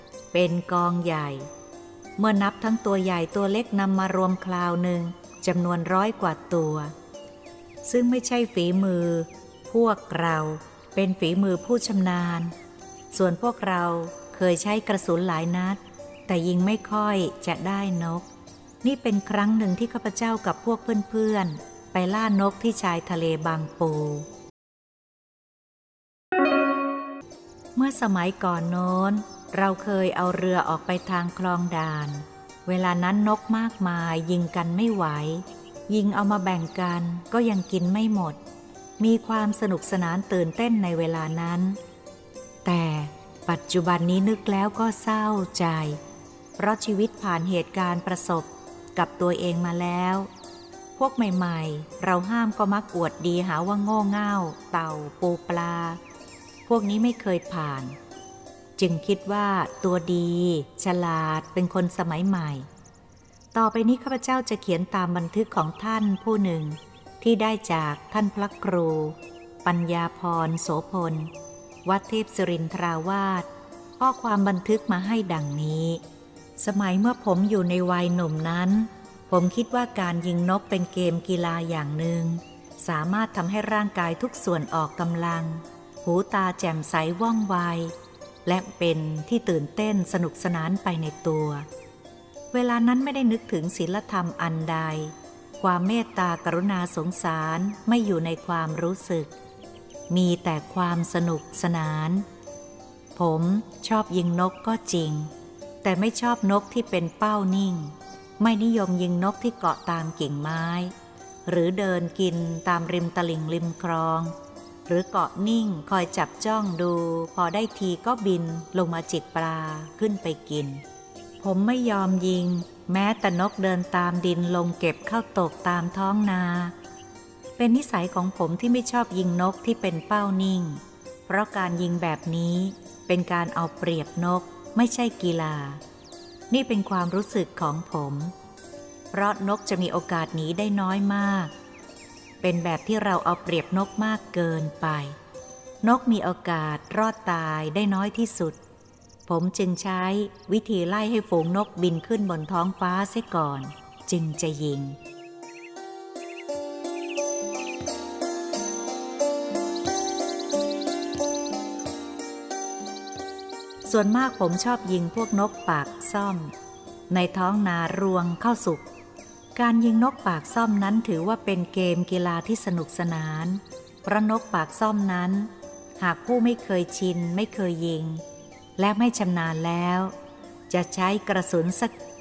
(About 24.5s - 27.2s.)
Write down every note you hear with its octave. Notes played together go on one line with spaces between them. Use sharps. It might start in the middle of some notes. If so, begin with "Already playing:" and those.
F#4
C#4
D#5
C#4